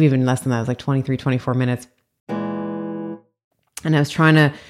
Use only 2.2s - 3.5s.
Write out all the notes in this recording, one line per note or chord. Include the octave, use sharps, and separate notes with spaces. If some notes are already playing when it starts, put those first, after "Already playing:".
A#2 E3 G#3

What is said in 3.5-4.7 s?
And I was trying to